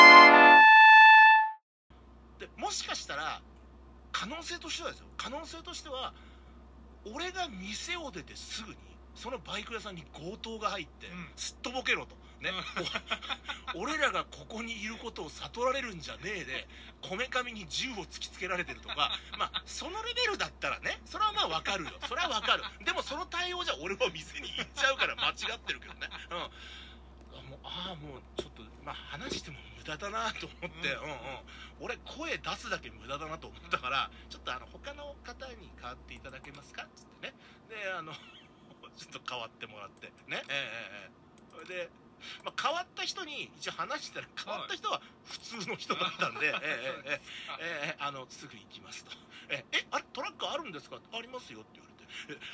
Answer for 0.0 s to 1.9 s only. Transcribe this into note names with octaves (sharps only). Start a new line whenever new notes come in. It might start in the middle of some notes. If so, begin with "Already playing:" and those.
Already playing: G#3 B3 D4 F4 C6
A5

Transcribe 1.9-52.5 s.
でもしかしたら可能性としてはですよ。可能性としては俺が店を出てすぐにそのバイク屋さんに強盗が入って、うん。すっとぼけろと。ね、お 俺らがここにいることを悟られるんじゃねえでこめかみに銃を突きつけられてるとか。まあそのレベルだったらねそれはまあわかるよ。それはわかる。でもその対応じゃ俺は店に行っちゃうから間違ってるけどね。うん。あもうああもうちょっと、まあ、話しても無駄だなと思って、うん、うん、うん、俺声出すだけ無駄だなと思ったからちょっとあの他の方に代わっていただけますかっつってねであのちょっと変わってもらってねええ、それで、まあ、変わった人に一応話したら変わった人は普通の人だったんで、はい、え、え、えあのすぐ行きますと「ええあれトラックあるんですか?」ありますよ」って言われて「え